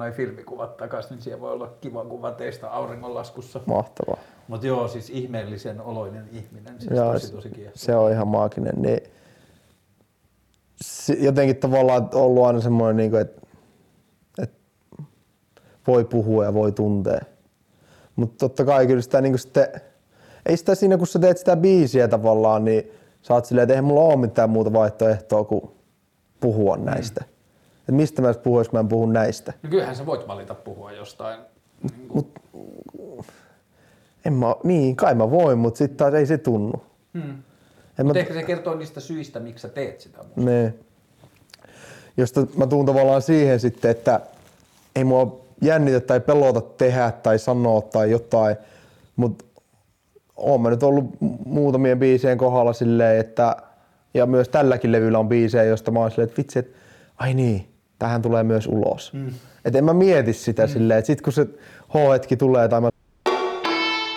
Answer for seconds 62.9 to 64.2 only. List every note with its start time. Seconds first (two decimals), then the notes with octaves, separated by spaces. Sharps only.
63.26 F#4 A#4 F5
63.65 E4 A4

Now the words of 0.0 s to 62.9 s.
noin filmikuvat takaisin, niin siellä voi olla kiva kuva teistä auringonlaskussa. Mahtavaa. Mutta joo, siis ihmeellisen oloinen ihminen, siis joo, tosi tosi. Se on ihan maaginen. Niin jotenkin tavallaan ollut aina semmoinen, niin kuin, että, että voi puhua ja voi tuntea. Mutta totta kai kyllä sitä niin kuin sitten, ei sitä siinä kun sä teet sitä biisiä tavallaan, niin sä oot silleen, että eihän mulla ole mitään muuta vaihtoehtoa kuin puhua mm. näistä. Mm. Et mistä mä puhua, jos mä en puhu näistä? No kyllähän sä voit valita puhua jostain. Niin kuin... Mut, en mä, niin, kai mä voin, mutta sitten taas ei se tunnu. Hmm. Mutta mä... ehkä se kertoo niistä syistä, miksi sä teet sitä musta. Ne. Josta mä tuun tavallaan siihen sitten, että ei mua jännitä tai pelota tehdä tai sanoa tai jotain, mutta oon mä nyt ollut muutamien biisien kohdalla silleen, että ja myös tälläkin levyllä on biisejä, josta mä oon silleen, että vitsi, että ai niin, tähän tulee myös ulos. Mm. Et en mä mieti sitä mm. silleen, että sit kun se H-hetki tulee tai mä